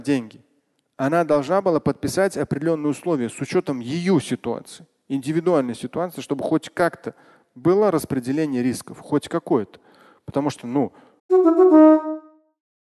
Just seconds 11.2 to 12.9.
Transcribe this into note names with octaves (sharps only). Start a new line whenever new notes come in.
F#4
E4
F#4
D#4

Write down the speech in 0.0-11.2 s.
деньги, она должна была подписать определенные условия с учетом ее ситуации, индивидуальной ситуации, чтобы хоть как-то было распределение рисков, хоть какое-то. Потому что, ну,